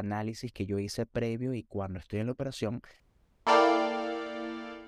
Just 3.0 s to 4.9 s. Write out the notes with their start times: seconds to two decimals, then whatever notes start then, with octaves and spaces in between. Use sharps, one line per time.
3.47 A#3 E4 A4 D5 F5 G5